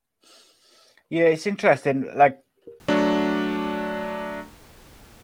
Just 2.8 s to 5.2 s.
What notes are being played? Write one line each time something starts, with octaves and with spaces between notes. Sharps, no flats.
F#3 A3 D4